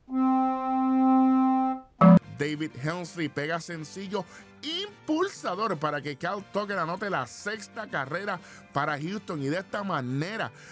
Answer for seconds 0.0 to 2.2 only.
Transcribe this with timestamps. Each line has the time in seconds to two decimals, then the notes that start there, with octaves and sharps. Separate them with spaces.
0.10 C4
2.01 F3 G#3 B3